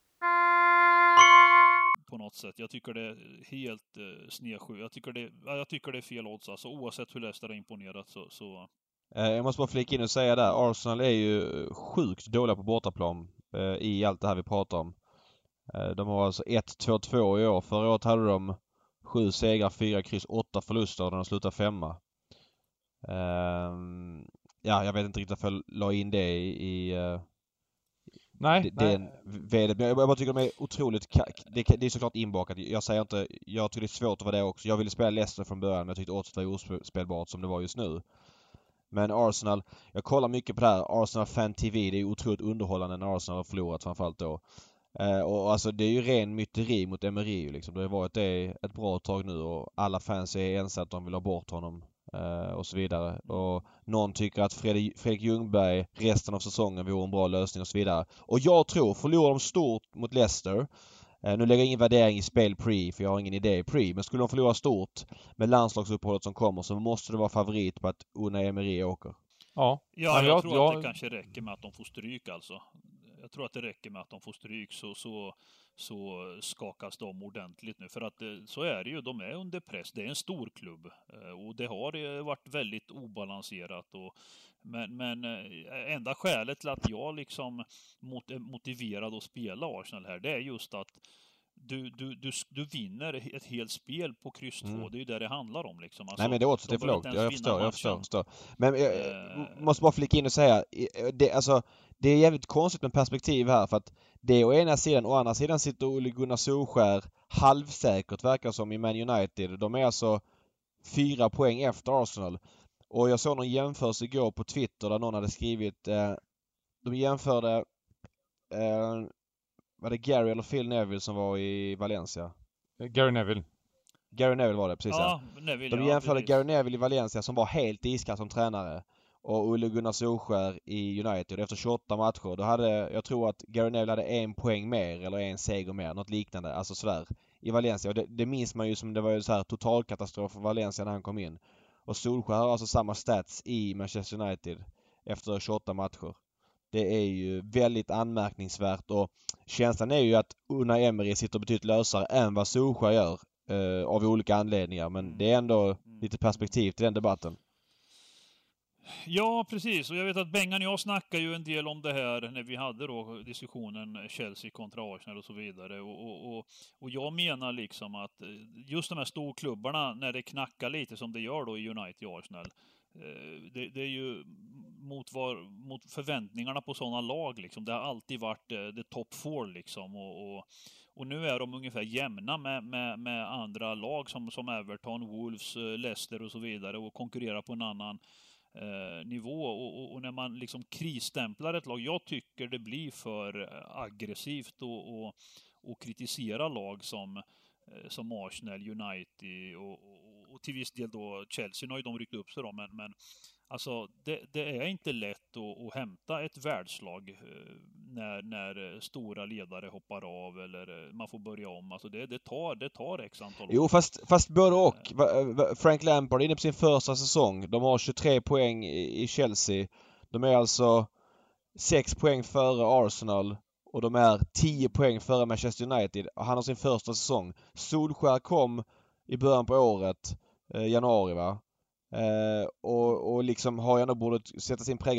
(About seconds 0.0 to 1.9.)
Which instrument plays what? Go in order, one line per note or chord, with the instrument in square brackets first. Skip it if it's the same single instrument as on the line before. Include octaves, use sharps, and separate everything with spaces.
[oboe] F4
[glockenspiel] C6 C#6 C#7